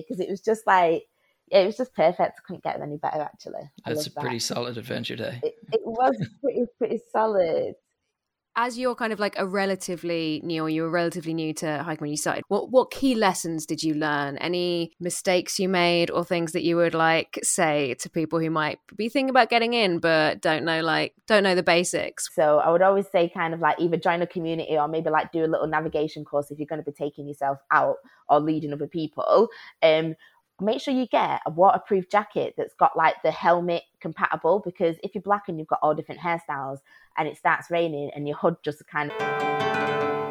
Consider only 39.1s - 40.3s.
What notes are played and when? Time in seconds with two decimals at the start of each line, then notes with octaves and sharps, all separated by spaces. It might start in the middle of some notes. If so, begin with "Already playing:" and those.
Already playing: A3 A4 B4
39.19 D3 G4
39.40 D3 G4
39.60 A3 A4
39.74 B4
39.80 D3
39.87 A4
40.01 D3